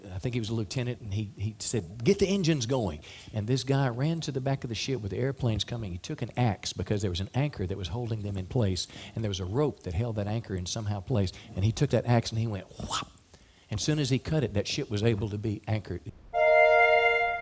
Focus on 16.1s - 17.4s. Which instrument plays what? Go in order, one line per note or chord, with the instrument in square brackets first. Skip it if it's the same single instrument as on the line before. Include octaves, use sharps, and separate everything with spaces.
[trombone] A#4 [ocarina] D#5 [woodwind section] F5